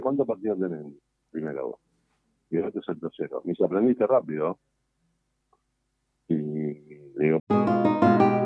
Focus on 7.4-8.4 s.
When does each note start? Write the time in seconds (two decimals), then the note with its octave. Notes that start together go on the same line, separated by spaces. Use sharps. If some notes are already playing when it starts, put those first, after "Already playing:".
7.50 B2 G#3 G#4
7.67 F4
7.85 D#4
8.02 B2 G#3 F4
8.20 G4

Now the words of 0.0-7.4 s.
¿cuántos partidos tienen primero Y yo, este es el tercero. Me dice, rápido. Y le digo,